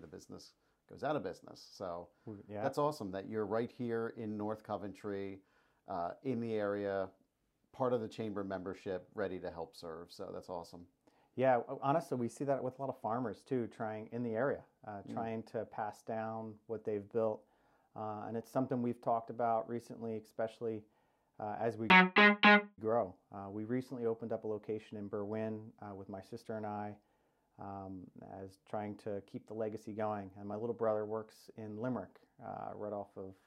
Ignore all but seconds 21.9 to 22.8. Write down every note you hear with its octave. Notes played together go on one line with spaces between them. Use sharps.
F#3
G#3
G#3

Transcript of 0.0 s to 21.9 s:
the business goes out of business. So Yeah. that's awesome that you're right here in North Coventry, uh, in the area, part of the chamber membership, ready to help serve. So that's awesome. Yeah, honestly, we see that with a lot of farmers too, trying in the area, uh, trying to pass down what they've built, uh, and it's something we've talked about recently, especially uh, as we